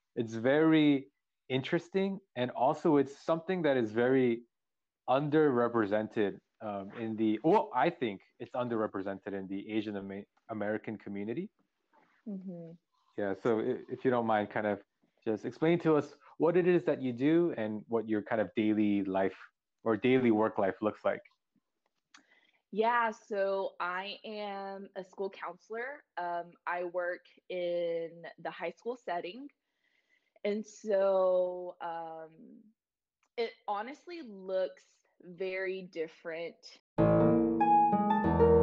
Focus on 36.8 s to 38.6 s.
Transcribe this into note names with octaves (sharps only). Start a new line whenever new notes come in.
A1
A#3
G#5
G#3
A5
E2
A#4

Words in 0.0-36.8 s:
it's very interesting, and also it's something that is very underrepresented um, in the. Well, I think it's underrepresented in the Asian Amer American community. hmm Yeah, so i- if you don't mind, kind of just explain to us what it is that you do and what your kind of daily life or daily work life looks like. Yeah, so I am a school counselor. Um, I work in the high school setting. And so um, it honestly looks very different